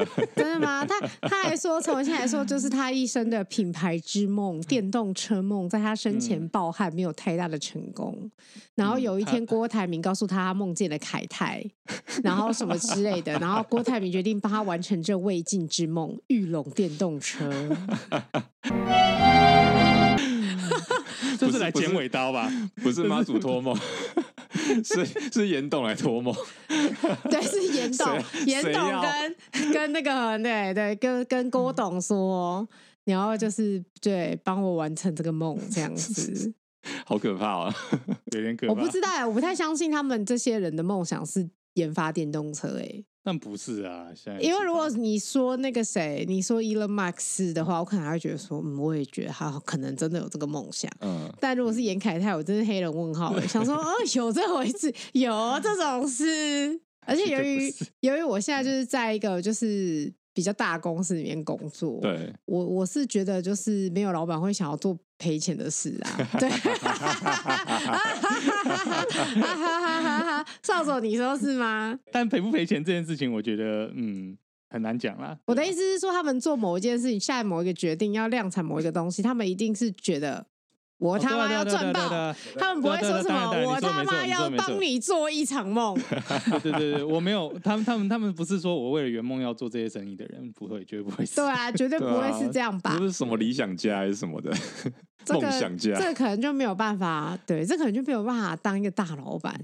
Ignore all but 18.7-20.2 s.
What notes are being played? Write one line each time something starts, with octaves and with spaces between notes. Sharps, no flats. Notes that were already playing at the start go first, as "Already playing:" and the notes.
Already playing: B2 G3 A#3
E5 F#5
E2 C3 E3 G#3 F5 G5
F5 G5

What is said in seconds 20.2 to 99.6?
这是来剪尾刀吧？不是妈祖托梦，是是严董来托梦。对，是严董，严董跟跟那个对对，跟跟郭董说，然后就是对，帮我完成这个梦，这样子，好可怕啊，有点可怕。我不知道，我不太相信他们这些人的梦想是研发电动车，哎。但不是啊，现在因为如果你说那个谁，你说 Elon Musk 的话，我可能还会觉得说，嗯，我也觉得他可能真的有这个梦想。嗯，但如果是严凯泰，我真是黑人问号了，想说， 哦，有这回事，有这种事，而且由于由于我现在就是在一个就是。比较大公司里面工作，对，我我是觉得就是没有老板会想要做赔钱的事啊。对，少佐，你说是吗？但赔不赔钱这件事情，我觉得嗯很难讲啦。我的意思是说，他们做某一件事情，下某一个决定，要量产某一个东西，他们一定是觉得。我他妈要赚爆！他们不会说什么。我他妈要帮你做一场梦。对对对，我没有。他们他们他们不是说我为了圆梦要做这些生意的人，不会，绝对不会是。对啊，绝对不会是这样吧？不是什么理想家还是什么的梦想家，这可能就没有办法。对，这可能就没有办法当一个大老板。